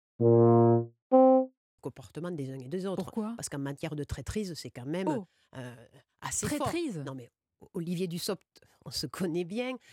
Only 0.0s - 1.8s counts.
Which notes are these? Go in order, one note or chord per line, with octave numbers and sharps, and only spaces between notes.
A#2
C4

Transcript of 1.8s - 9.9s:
comportement des uns et des autres. Pourquoi? Parce qu'en matière de traîtrise, c'est quand même oh. euh, assez traîtrise? Non, mais Olivier Dussopt, on se connaît bien,